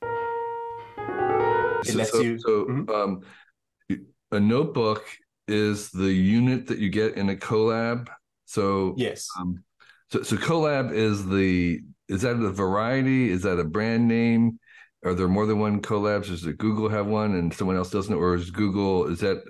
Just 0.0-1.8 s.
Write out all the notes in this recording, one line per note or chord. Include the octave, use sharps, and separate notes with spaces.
A#4
G#4
F#4
G4
A4
A#4
B4
A#4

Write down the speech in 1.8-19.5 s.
so, you, so mm-hmm. um, a notebook is the unit that you get in a Colab. So yes. Um, so, so Colab is the is that a variety? Is that a brand name? Are there more than one Colabs? Does Google have one and someone else doesn't, or is Google is that